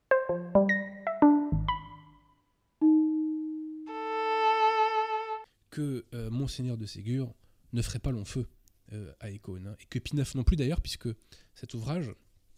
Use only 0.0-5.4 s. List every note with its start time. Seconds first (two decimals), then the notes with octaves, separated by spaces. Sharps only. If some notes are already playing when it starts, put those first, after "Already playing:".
0.11 C5
0.29 F3
0.55 G3
0.69 A#6
1.07 E5
1.22 D4
1.52 G#1
1.68 B5
2.81 D#4
3.93 A4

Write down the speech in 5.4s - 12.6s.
que euh, Monseigneur de Ségur ne ferait pas long feu euh, à Écône, hein, et que Pie non plus d'ailleurs, puisque cet ouvrage